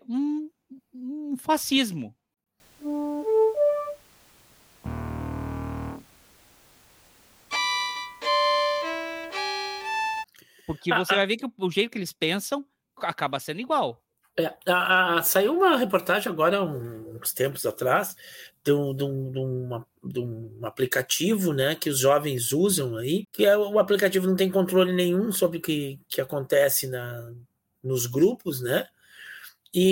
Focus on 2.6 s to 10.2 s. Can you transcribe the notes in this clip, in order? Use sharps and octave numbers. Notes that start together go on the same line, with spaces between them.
D4
A4
D5
D#1
B5 D6
D5 C6
E4
G4 G#5
A5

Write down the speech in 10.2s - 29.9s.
Porque você ah, vai ver que o, jeito que eles pensam acaba sendo igual. É, a, a, saiu uma reportagem agora, uns tempos atrás, de um, de, um, de, uma, de um aplicativo né, que os jovens usam aí, que é, o aplicativo não tem controle nenhum sobre o que, que acontece na, nos grupos, né? E